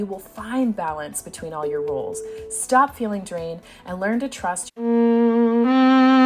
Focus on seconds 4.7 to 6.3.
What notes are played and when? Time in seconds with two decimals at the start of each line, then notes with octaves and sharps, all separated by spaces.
4.81 A#3
5.67 C4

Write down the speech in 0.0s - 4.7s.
you will find balance between all your roles. Stop feeling drained and learn to trust